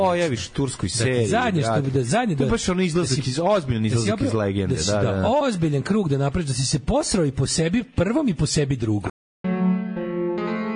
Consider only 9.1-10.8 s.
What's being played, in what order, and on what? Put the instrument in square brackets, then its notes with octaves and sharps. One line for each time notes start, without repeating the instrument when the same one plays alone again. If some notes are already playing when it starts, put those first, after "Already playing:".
[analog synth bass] F#3 [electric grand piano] A3
[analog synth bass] F3
[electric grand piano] G#3
A3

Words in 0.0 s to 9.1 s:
pojaviš turskoj Da ti seriji, zadnje što da zadnje je da baš ono izlazak da si- iz- ozbiljan da izlazak iz opravo- legende, Da, si, da, da, da. ozbiljan krug da napraviš da si se posrao i po sebi prvom i po sebi drugom.